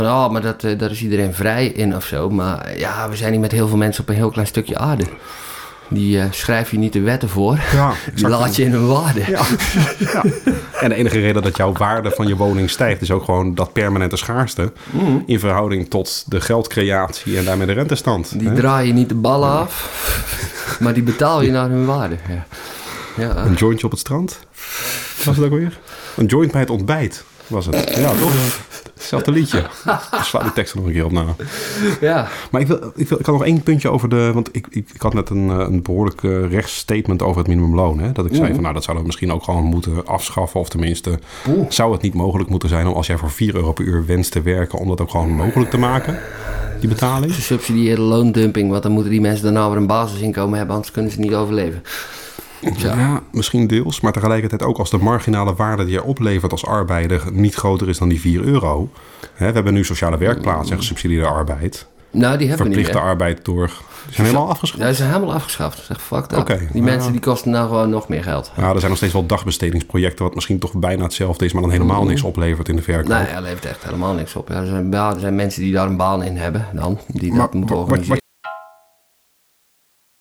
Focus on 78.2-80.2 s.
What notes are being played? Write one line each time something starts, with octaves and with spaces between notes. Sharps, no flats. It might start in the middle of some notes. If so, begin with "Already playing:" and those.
E5 F#5 G#5 C6 E6 F6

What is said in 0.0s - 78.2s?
Oh, maar dat, eh, daar is iedereen vrij in of zo. Maar ja, we zijn niet met heel veel mensen op een heel klein stukje aarde. Die eh, schrijf je niet de wetten voor. Ja, Die laat je in hun waarde. Ja. ja. En de enige reden dat jouw waarde van je woning stijgt, is ook gewoon dat permanente schaarste. In verhouding tot de geldcreatie en daarmee de rentestand. Die hè? draai je niet de ballen af, maar die betaal je naar hun waarde. Ja. Ja, Een jointje op het strand. Was het ook weer? Een joint bij het ontbijt was het. Ja, toch? Hetzelfde liedje. Ik sla die tekst er nog een keer op na. ja. Maar ik, wil, ik, wil, ik had nog één puntje over de... Want ik, ik, ik had net een, eh, een behoorlijk eh, rechtsstatement over het minimumloon. Hè? Dat ik zei van nou, dat zouden we misschien ook gewoon moeten afschaffen. Of tenminste, Oeh. zou het niet mogelijk moeten zijn... om als jij voor 4 euro per uur wenst te werken... om dat ook gewoon mogelijk te maken, die betaling? Gesubsidieerde loondumping, want dan moeten die mensen daarna weer een basisinkomen hebben, anders kunnen ze niet overleven. Ja. misschien deels. Maar tegelijkertijd ook als de marginale waarde die je oplevert als arbeider... niet groter is dan die 4 euro. Hè, we hebben nu sociale werkplaatsen en gesubsidieerde arbeid. Nou, die hebben we niet Verplichte meer. arbeid door... Die zijn helemaal afgeschaft. Ja, ze zijn helemaal afgeschaft. Zeg, fuck dat. Die nou mensen die kosten nou gewoon nog meer geld. Ja, er zijn nog steeds wel dagbestedingsprojecten... wat misschien toch bijna hetzelfde is... maar dan helemaal niks oplevert in de verkoop. Nee, dat levert echt helemaal niks op. Ja, er, zijn, er mensen die daar een baan in hebben dan, die Maar dat moeten wat, wat